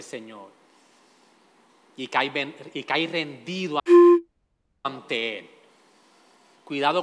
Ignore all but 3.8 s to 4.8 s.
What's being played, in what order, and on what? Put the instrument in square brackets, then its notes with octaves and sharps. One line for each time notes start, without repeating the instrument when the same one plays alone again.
[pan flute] F4